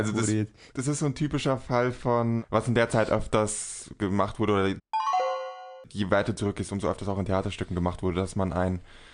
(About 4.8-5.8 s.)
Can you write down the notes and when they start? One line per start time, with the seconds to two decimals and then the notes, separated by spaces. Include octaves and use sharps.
4.93 A5
5.00 C6
5.06 C#6
5.13 F#5
5.20 C5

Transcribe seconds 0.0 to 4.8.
Also das, das ist so ein typischer Fall von, was in der Zeit öfters gemacht wurde, oder